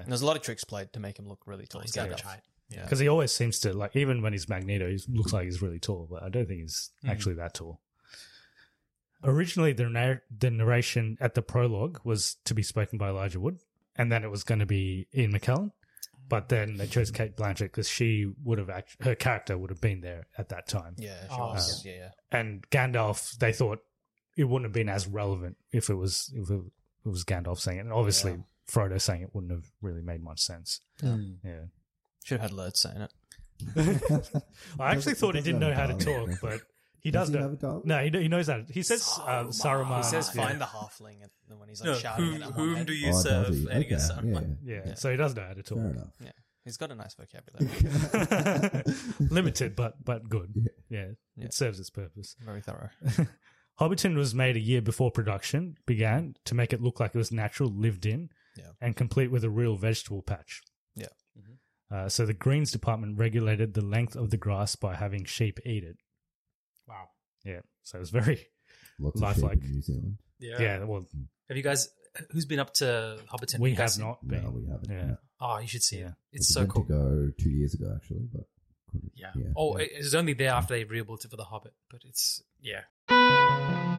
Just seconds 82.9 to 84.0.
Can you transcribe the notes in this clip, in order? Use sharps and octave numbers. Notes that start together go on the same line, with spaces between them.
B3 B4
C#3
C#3
F3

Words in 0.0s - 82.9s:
And there's a lot of tricks played to make him look really tall. he's Gandalf. average height. Yeah. Because he always seems to like, even when he's Magneto, he looks like he's really tall, but I don't think he's Hmm. actually that tall. Originally, the narr- the narration at the prologue was to be spoken by Elijah Wood, and then it was going to be Ian McKellen. But then they chose Cate Blanchett because she would have act- her character would have been there at that time. Yeah, she Oh, was. Yeah, yeah. and Gandalf, they thought it wouldn't have been as relevant if it was if it, it was Gandalf saying it. And obviously, Frodo saying it wouldn't have really made much sense. Yeah, hmm. Should have had Lurtz saying it. I actually thought he didn't know how to talk, but he Does does he know. have a dialogue? No, he, he knows that. He says uh, Saruman. He says, yeah. find the halfling and when he's like No, shouting whom, at that whom one do you Oh, serve? does he? And he Okay, "Saruman." yeah. Yeah, so he does know how to talk. Fair enough. Yeah. He's got a nice vocabulary. Limited, but but good. Yeah. Yeah. it serves its purpose. Very thorough. Hobbiton was made a year before production began to make it look like it was natural, lived in, Yeah. and complete with a real vegetable patch. Yeah. Uh, so the greens department regulated the length of the grass by having sheep eat it. Wow. Yeah, so it was very Lots of Lifelike. sheep in New Zealand. Yeah. yeah. well, Have you guys? Who's been up to Hobbiton? we You guys have seen- not been. No, we haven't. Yeah. no. Oh, you should see Yeah. it. It's We so meant cool. to go two years ago, actually, but. Yeah. Yeah. Oh, it was only there after they rebuilt it for The Hobbit, but it's yeah,